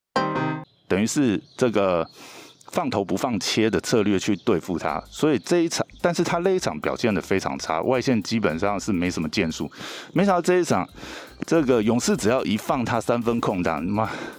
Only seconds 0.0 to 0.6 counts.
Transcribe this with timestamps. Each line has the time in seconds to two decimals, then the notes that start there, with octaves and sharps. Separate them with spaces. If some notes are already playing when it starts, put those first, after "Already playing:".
0.16 D#3 G3 C4
0.35 C3 D#3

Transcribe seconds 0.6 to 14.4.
等于是这个。放投不放切的策略去对付他，所以这一场，但是他那一场表现的非常差，外线基本上是没什么建树。没想到这一场，这个勇士只要一放他三分空档，妈